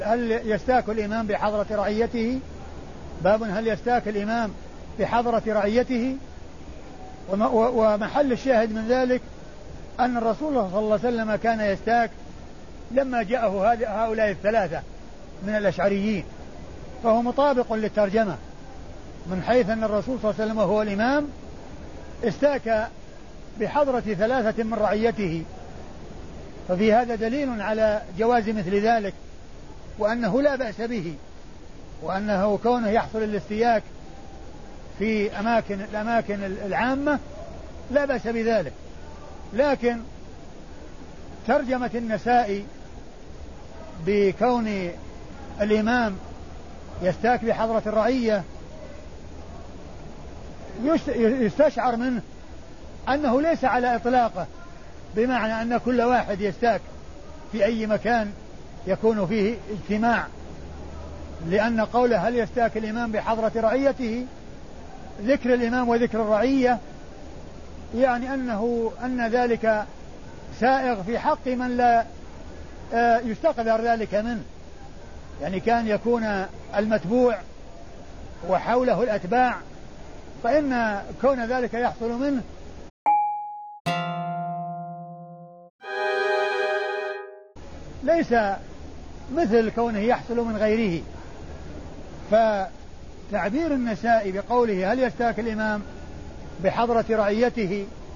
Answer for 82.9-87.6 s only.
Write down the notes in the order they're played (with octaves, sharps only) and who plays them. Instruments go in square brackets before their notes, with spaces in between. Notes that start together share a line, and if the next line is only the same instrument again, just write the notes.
[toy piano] G#5
[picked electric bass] E3 [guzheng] F3 E5 F5
[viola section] G4 G#4 B4 D#5 G5 G#5